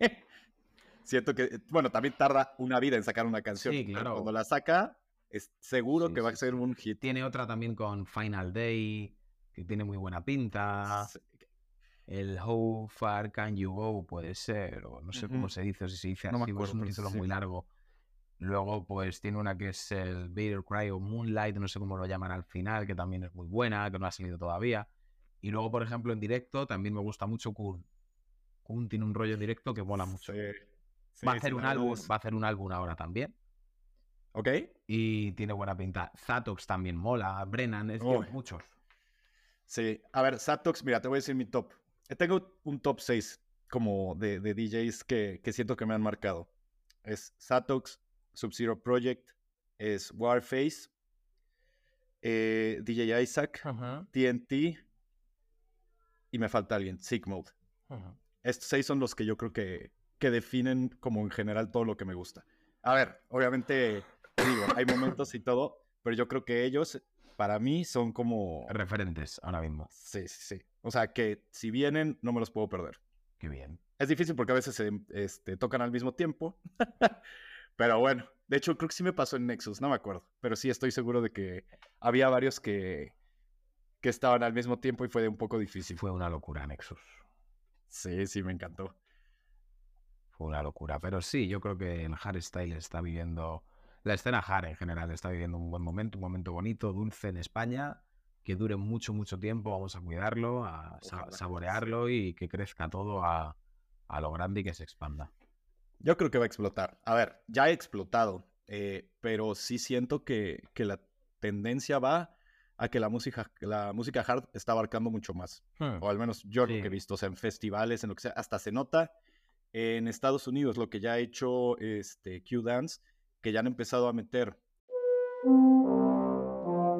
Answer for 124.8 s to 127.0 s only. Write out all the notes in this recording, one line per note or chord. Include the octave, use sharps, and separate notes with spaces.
B4
C4
C2
F3